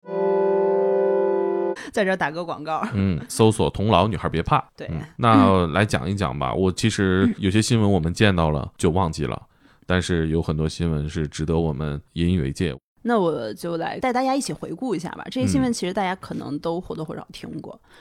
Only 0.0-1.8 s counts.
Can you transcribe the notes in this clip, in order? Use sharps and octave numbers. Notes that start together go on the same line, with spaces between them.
F3 G3 B4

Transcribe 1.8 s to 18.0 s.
在这打个广告。嗯，搜索“童老女孩别怕”。对嗯，那来讲一讲吧。我其实有些新闻我们见到了就忘记了，但是有很多新闻是值得我们引以为戒。那我就来带大家一起回顾一下吧。这些新嗯闻其实大家可能都或多或少听过。